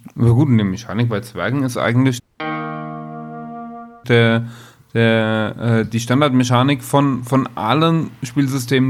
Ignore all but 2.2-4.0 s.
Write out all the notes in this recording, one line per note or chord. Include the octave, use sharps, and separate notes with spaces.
D#3 A#3 G5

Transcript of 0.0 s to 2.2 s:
Aber gut, und die Mechanik bei Zwergen ist eigentlich